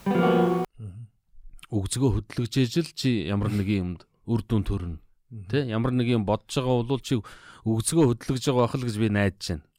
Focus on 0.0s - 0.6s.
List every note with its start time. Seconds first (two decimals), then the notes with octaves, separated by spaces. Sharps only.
0.06 G3
0.11 B3
0.15 F3
0.19 A#3
0.23 F#4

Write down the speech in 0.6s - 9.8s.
Мгм. Өгзгөө хөдлөж ижил чи ямар нэгэн юмд үр дүн төрнө. Тэ ямар нэг юм бодож байгаа бол чи өгзгөө хөдлөж байгаа байх л гэж би найдаж байна.